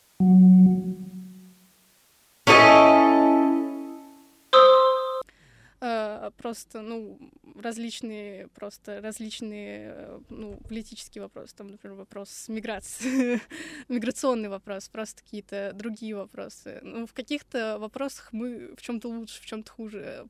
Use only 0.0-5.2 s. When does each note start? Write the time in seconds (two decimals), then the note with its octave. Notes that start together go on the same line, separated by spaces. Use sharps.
0.20 F#3
2.47 C#4 E4 A4 D#5
4.53 C5 C6 D#6 E6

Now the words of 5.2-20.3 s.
Э, просто, ну, различные, просто различные, э, ну, политические вопросы, там, например, вопрос миграции, миграционный вопрос, просто какие-то другие вопросы. Ну, в каких-то вопросах мы в чем-то лучше, в чем-то хуже.